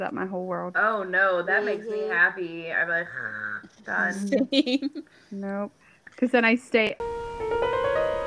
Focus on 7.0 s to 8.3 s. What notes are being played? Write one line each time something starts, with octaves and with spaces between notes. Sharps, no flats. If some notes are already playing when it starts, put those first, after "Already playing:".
Already playing: A#4
A4
A#4
B4
C5
C#5
D#5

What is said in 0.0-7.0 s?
up my whole world. Oh no, that makes me happy. I'm like done. Same. Nope. Because then I stay